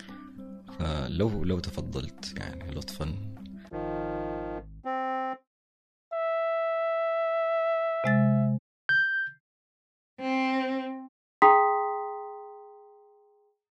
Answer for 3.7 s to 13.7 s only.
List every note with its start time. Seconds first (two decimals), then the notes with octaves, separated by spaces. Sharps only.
3.72 G#1 D#3 F3
4.85 C4
6.13 E5
8.04 C3 G#3 A6
8.89 G6
10.21 C4
11.42 G#4 G5 A#5 C6 D#6 B6